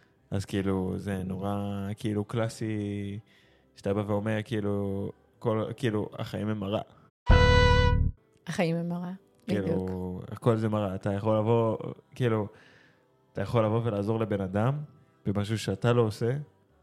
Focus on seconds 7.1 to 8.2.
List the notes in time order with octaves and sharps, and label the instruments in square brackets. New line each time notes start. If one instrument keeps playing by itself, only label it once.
[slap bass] D1 F2 [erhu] B4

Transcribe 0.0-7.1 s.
אז כאילו, זה נורא, כאילו, קלאסי, שאתה בא ואומר, כאילו, כל, כאילו, החיים הם מראה.